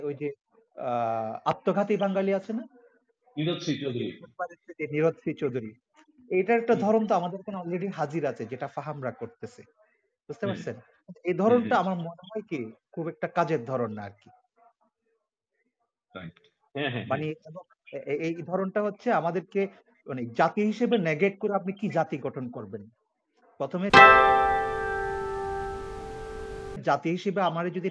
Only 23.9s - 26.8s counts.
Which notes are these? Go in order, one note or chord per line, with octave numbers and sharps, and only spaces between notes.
G4 A4 C5 E5 A5